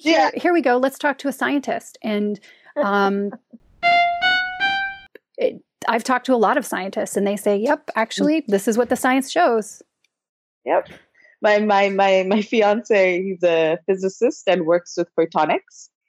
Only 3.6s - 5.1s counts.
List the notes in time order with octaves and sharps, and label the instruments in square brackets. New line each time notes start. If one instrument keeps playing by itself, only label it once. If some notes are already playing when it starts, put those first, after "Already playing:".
[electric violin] F5
F#5
G5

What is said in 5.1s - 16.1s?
it, I've talked to a lot of scientists, and they say, "Yep, actually, this is what the science shows." Yep. My my my my fiance, he's a physicist and works with photonics